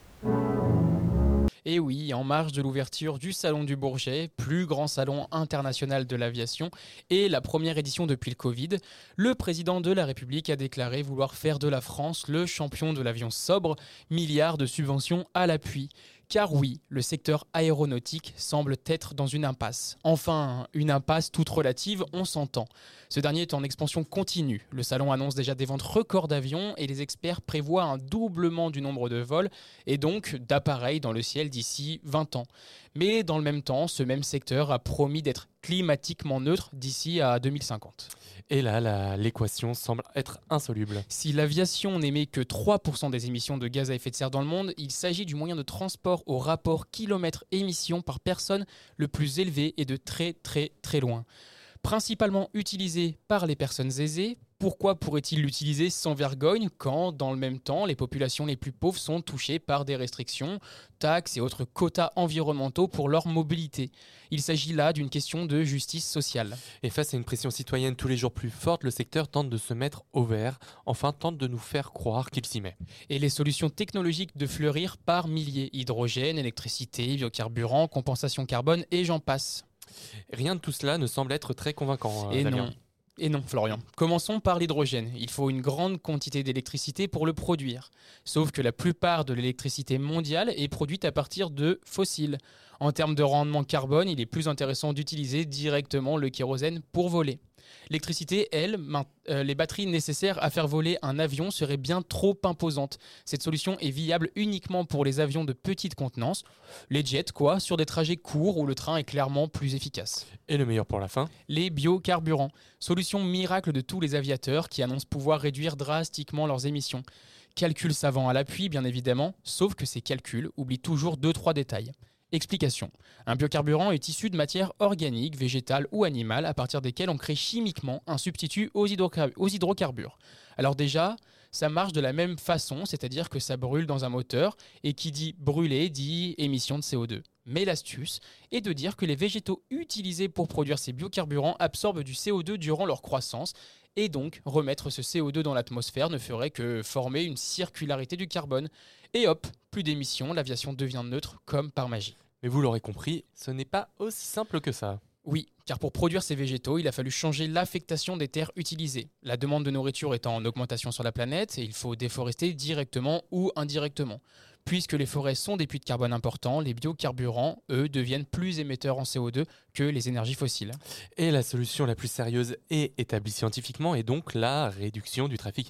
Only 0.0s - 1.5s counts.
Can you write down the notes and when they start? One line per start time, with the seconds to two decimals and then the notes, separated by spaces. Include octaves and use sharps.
0.23 B2 G#3 A3 B3 C#4
0.60 A#1 F#2 E3
1.11 C#2 G#3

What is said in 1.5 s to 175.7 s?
Et oui, en marge de l'ouverture du Salon du Bourget, plus grand salon international de l'aviation, et la première édition depuis le Covid, le président de la République a déclaré vouloir faire de la France le champion de l'avion sobre, milliards de subventions à l'appui. Car oui, le secteur aéronautique semble être dans une impasse. Enfin, une impasse toute relative, on s'entend. Ce dernier est en expansion continue. Le salon annonce déjà des ventes records d'avions et les experts prévoient un doublement du nombre de vols et donc d'appareils dans le ciel d'ici 20 ans. Mais dans le même temps, ce même secteur a promis d'être climatiquement neutre d'ici à 2050. Et là, l'équation semble être insoluble. Si l'aviation n'émet que 3% des émissions de gaz à effet de serre dans le monde, il s'agit du moyen de transport au rapport kilomètre-émission par personne le plus élevé et de très très très loin. Principalement utilisé par les personnes aisées, pourquoi pourrait-il l'utiliser sans vergogne quand, dans le même temps, les populations les plus pauvres sont touchées par des restrictions, taxes et autres quotas environnementaux pour leur mobilité? Il s'agit là d'une question de justice sociale. Et face à une pression citoyenne tous les jours plus forte, le secteur tente de se mettre au vert, enfin tente de nous faire croire qu'il s'y met. et les solutions technologiques de fleurir par milliers. Hydrogène, électricité, biocarburant, compensation carbone et j'en passe. Rien de tout cela ne semble être très convaincant. euh, et Damien. non. Et non, Florian. Commençons par l'hydrogène. Il faut une grande quantité d'électricité pour le produire. Sauf que la plupart de l'électricité mondiale est produite à partir de fossiles. En termes de rendement carbone, il est plus intéressant d'utiliser directement le kérosène pour voler. L'électricité, elle, euh, les batteries nécessaires à faire voler un avion seraient bien trop imposantes. Cette solution est viable uniquement pour les avions de petite contenance, les jets quoi, sur des trajets courts où le train est clairement plus efficace. Et le meilleur pour la fin? Les biocarburants, solution miracle de tous les aviateurs qui annoncent pouvoir réduire drastiquement leurs émissions. Calculs savants à l'appui, bien évidemment, sauf que ces calculs oublient toujours deux trois détails. Explication. Un biocarburant est issu de matières organiques, végétales ou animales à partir desquelles on crée chimiquement un substitut aux, hydrocar- aux hydrocarbures. Alors déjà, ça marche de la même façon, c'est-à-dire que ça brûle dans un moteur, et qui dit brûler dit émission de CO2. Mais l'astuce est de dire que les végétaux utilisés pour produire ces biocarburants absorbent du CO2 durant leur croissance, et donc remettre ce CO2 dans l'atmosphère ne ferait que former une circularité du carbone. Et hop, plus d'émissions, l'aviation devient neutre comme par magie. Mais vous l'aurez compris, ce n'est pas aussi simple que ça. Oui, car pour produire ces végétaux, il a fallu changer l'affectation des terres utilisées. La demande de nourriture étant en augmentation sur la planète, et il faut déforester directement ou indirectement. Puisque les forêts sont des puits de carbone importants, les biocarburants, eux, deviennent plus émetteurs en CO2 que les énergies fossiles. Et la solution la plus sérieuse et établie scientifiquement est donc la réduction du trafic